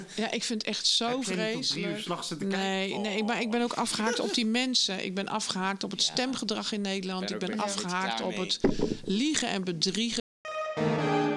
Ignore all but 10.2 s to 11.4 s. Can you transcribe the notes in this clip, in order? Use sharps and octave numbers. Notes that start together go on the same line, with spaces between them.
D#5
D#3 A3 A#3
D4 G#4 G5